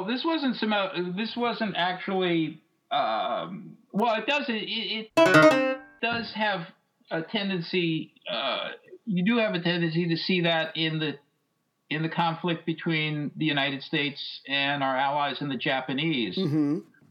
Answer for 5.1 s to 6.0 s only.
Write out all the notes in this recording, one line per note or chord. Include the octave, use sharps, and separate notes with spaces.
E4
F#3
D#3
D#4
C4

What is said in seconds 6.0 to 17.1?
does have a tendency. Uh, you do have a tendency to see that in the in the conflict between the United States and our allies and the Japanese. Mm-hmm.